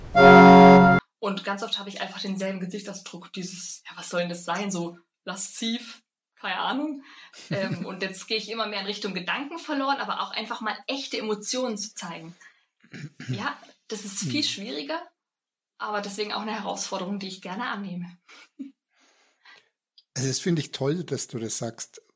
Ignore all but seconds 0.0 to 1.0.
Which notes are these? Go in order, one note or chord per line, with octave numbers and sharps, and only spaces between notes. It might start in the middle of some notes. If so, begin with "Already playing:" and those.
C#3 F#3 F5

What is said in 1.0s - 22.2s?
Und ganz oft habe ich einfach denselben Gesichtsausdruck, dieses, ja, was soll denn das sein? So lasziv, keine Ahnung. ähm, und jetzt gehe ich immer mehr in Richtung Gedanken verloren, aber auch einfach mal echte Emotionen zu zeigen. Ja, das ist viel schwieriger, aber deswegen auch eine Herausforderung, die ich gerne annehme. Also das finde ich toll, dass du das sagst.